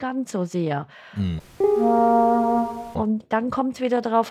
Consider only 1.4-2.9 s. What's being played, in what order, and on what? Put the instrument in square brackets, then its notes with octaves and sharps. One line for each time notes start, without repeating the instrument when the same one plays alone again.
[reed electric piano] G4 G#4
[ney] A#3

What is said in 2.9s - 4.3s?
Und dann kommt es wieder darauf